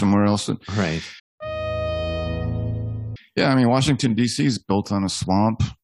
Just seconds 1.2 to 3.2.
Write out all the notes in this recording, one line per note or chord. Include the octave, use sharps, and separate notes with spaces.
A1 E2 D#5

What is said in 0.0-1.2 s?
somewhere else right